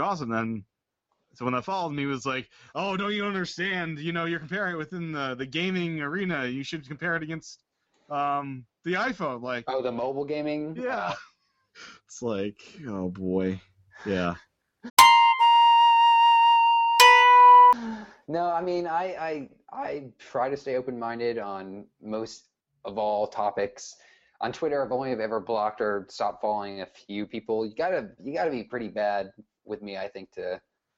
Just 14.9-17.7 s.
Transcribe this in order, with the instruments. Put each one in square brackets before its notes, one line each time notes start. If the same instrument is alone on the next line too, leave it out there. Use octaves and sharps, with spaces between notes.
[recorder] A#5 [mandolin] C6
[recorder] A#5
[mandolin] B4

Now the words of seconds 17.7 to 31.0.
No, I mean, I, I I try to stay open-minded on most of all topics. On Twitter, I've only ever blocked or stopped following a few people. You gotta you gotta be pretty bad with me, I think, to